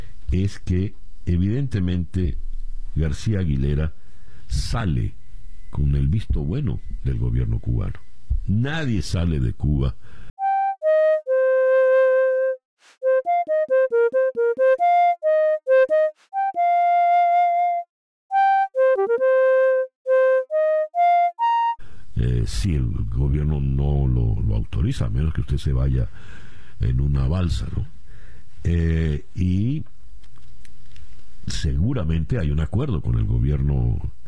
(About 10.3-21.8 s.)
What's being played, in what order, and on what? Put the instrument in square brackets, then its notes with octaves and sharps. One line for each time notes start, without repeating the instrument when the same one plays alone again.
[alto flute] G5
D#5
C5
C5
F5
D#5
C5
A#4
C5
A#4
C5
F5
D#5
C5
D#5
G5
F5
G5
C5
G4
A#4
C5
C5
D#5
F5
A#5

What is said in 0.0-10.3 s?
es que evidentemente García Aguilera sale con el visto bueno del gobierno cubano. Nadie sale de Cuba